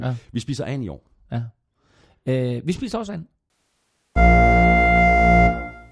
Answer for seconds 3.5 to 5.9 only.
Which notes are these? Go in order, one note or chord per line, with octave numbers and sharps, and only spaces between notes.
A#1 F5